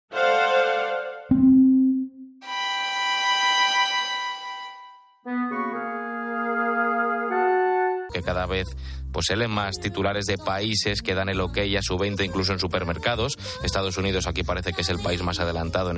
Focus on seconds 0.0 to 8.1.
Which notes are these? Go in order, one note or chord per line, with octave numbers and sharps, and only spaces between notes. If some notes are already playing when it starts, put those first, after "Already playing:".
A4 C5 D5 F5 F#5
C4
G5 B5
B3
C#3 A#3 B3 F#4 B5 C#6
A#3 G#4 F5
F#4 F#5 A5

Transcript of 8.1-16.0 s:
que cada vez pues leen más titulares de países que dan el ok a su venta incluso en supermercados. Estados Unidos aquí parece que es el país más adelantado en